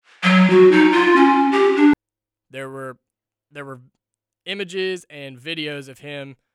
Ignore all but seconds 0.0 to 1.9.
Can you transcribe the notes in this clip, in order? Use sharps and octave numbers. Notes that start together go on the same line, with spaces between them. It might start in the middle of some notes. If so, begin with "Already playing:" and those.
F#3
F#4
D#4
F4
C#4
G4
D4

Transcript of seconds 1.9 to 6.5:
There were there were images and videos of him